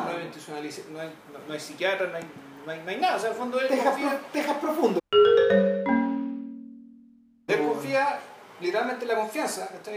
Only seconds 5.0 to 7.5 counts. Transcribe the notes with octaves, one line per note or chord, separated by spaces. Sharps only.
G#4
A#4
C5
G3 C#5
A#3 C#4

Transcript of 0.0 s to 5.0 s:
no hay institucionaliz- no hay, no, no hay psiquiatras, no hay, no, hay, no hay nada. O sea, al fondo él Tejas, confía, pro- tejas profundo.